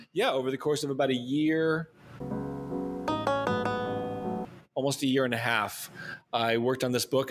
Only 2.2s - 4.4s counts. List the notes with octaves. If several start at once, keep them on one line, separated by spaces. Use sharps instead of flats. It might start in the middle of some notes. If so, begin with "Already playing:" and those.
Already playing: C#2 C#3 F#3 B3
C#2
C#3 F#3 B3
A1 D#4
C#4
G#2 F#3 A3 B3
B3
A1
F#3 A3